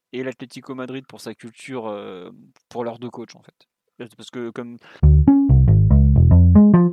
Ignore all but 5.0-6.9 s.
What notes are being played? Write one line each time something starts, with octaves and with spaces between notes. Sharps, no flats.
D2
C#4
C2
G#1
C#2
E1
F2
G#3
F3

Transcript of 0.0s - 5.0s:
et l'Atlético Madrid pour sa culture, pour leurs deux coachs en fait. Parce que comme,